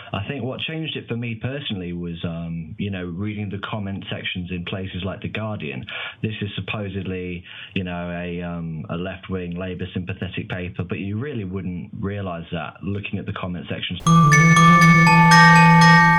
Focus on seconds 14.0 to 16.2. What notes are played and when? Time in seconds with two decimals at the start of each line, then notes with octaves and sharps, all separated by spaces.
14.06 E3 D6
14.23 D3
14.32 A6 C#7
14.40 E3
14.56 E3 D6
14.69 F3
14.81 E3 A6 C#7
14.94 E3
15.06 E3 A5
15.31 D6 G6 A#6 C#7
15.56 A5
15.81 D6 G6 A#6 C#7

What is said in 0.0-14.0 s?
I think what changed it for me personally was, um, you know, reading the comment sections in places like the Guardian. This is supposedly, you know, a um, a left wing Labour sympathetic paper, but you really wouldn't realise that looking at the comment section.